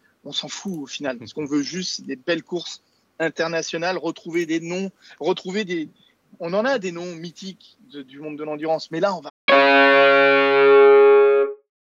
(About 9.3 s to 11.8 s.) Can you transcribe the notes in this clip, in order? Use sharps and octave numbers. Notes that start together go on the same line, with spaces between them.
G#4 C#5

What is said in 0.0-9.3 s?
on s'en fout au final. Ce qu'on veut juste, c'est des belles courses internationales, retrouver des noms, retrouver des. On en a des noms mythiques de- du monde de l'endurance, mais là, on va